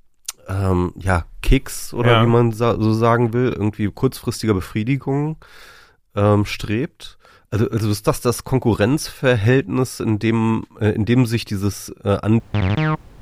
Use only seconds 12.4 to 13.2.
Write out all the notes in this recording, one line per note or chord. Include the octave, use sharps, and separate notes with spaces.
G#2
F#2
G#2
D#3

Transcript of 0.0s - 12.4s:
ähm, ja, Kicks oder Ja. wie man sa so sagen will, irgendwie kurzfristiger Befriedigung ähm, strebt. Also, also ist das das Konkurrenzverhältnis, in dem, äh, in dem sich dieses äh, an